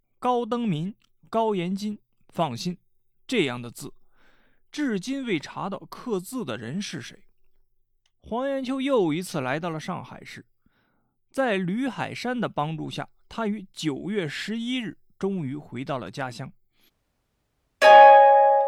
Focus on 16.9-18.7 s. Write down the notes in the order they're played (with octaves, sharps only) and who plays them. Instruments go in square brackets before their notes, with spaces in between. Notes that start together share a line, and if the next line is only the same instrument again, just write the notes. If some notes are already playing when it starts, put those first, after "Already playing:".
[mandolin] C#5 D#5 G#5